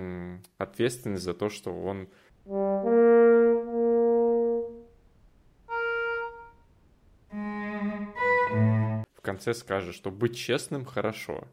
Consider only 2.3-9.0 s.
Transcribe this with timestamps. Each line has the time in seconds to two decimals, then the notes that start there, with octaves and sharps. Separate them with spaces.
2.48 G3
2.84 A#3
3.65 A#3
5.70 A#4
7.34 G#3
8.17 B4
8.50 A2